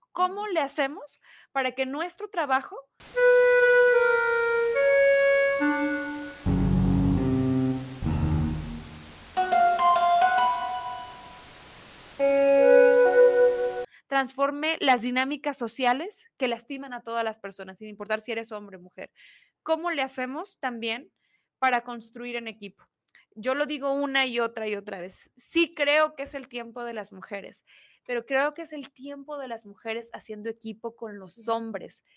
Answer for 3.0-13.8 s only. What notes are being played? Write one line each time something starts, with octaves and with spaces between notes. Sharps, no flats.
B4
B4
A#4
C#5
D4
G#1 F#2 C#3
C3
F1 D#2
F#4
F5
C6
F5
F#5
B5
C#4
B4
F#4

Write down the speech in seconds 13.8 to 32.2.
transforme las dinámicas sociales que lastiman a todas las personas, sin importar si eres hombre o mujer? ¿Cómo le hacemos también para construir en equipo? Yo lo digo una y otra y otra vez. Sí creo que es el tiempo de las mujeres, pero creo que es el tiempo de las mujeres haciendo equipo con los hombres.